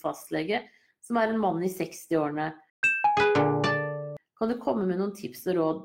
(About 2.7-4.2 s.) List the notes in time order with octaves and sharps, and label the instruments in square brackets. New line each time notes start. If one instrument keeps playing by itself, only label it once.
[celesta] G6 E7
G#5
[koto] G#4 B4
A#2 D3
D5 A5